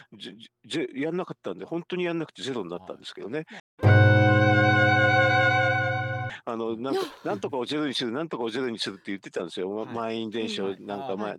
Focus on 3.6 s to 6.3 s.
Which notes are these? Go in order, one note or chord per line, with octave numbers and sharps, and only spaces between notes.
G#2 B2 C5 F#5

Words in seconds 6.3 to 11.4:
あのなんとなんとかをゼロにするなんとかをゼロにするって言ってたんですよ、まはい満員電車をなんか、まあはい。